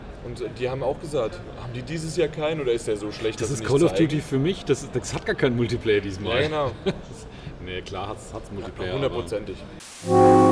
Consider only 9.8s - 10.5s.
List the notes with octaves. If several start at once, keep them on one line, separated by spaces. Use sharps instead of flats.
G#2 F3 C4 F#4